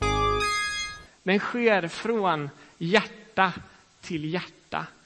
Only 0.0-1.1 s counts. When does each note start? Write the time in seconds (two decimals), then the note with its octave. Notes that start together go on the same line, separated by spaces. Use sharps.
0.01 G#1 G#4 D6
0.40 D#6 G#6 C7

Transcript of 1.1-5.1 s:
Den sker från hjärta till hjärta.